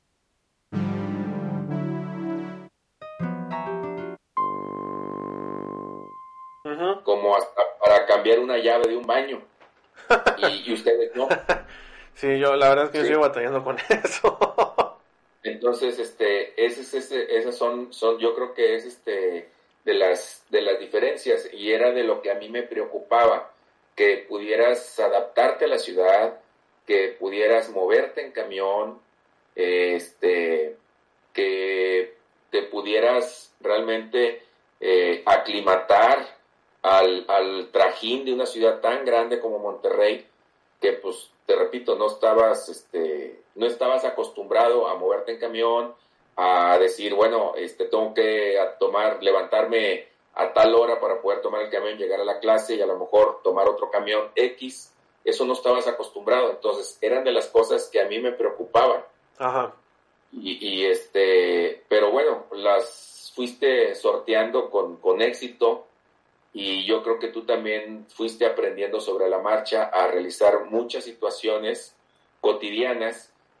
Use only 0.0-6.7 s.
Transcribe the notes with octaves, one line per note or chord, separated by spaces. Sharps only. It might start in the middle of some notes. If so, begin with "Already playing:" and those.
G#2 D3 F3 G3
D3 F#3 E4
D#5
F3 F#3 B3
E5 G#5 A#5 C#6 A#6
G4
D4
F4 F#4
G1 C6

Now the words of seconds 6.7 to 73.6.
-huh. como hasta para cambiar una llave de un baño. y, y, ustedes no. Sí, yo la verdad es que sí. yo sigo batallando con eso. Entonces, este, ese, ese, esas son, son, yo creo que es este, de las, de las diferencias y era de lo que a mí me preocupaba, que pudieras adaptarte a la ciudad, que pudieras moverte en camión, este, que te pudieras realmente eh, aclimatar al, al, trajín de una ciudad tan grande como Monterrey, que pues te repito, no estabas, este, no estabas acostumbrado a moverte en camión, a decir, bueno, este, tengo que tomar, levantarme a tal hora para poder tomar el camión, llegar a la clase y a lo mejor tomar otro camión X, eso no estabas acostumbrado, entonces eran de las cosas que a mí me preocupaban. Ajá. Y, y este, pero bueno, las fuiste sorteando con, con éxito y yo creo que tú también fuiste aprendiendo sobre la marcha a realizar muchas situaciones cotidianas